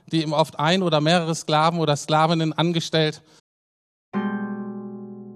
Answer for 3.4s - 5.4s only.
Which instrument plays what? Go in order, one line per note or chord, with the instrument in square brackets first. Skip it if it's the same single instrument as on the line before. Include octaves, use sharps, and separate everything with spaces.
[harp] B2 G3 G#3 C6 G6